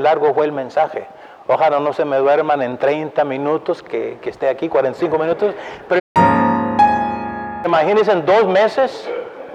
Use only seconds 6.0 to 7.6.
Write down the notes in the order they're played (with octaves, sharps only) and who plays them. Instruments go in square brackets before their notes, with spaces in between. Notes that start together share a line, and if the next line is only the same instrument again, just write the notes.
[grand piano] G#2 F3 A#3 C#4 A#5
G#5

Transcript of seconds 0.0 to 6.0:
largo fue el mensaje. Ojalá no se me duerman en 30 minutos, que, esté aquí 45 minutos, pero